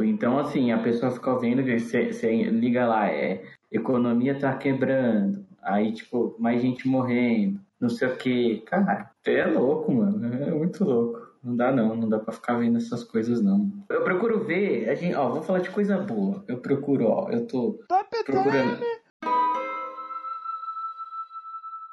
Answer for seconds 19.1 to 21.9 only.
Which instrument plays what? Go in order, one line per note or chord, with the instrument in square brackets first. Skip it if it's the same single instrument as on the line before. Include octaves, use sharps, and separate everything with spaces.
[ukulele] D#4 B4 [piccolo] D#6
[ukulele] C5 [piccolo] E6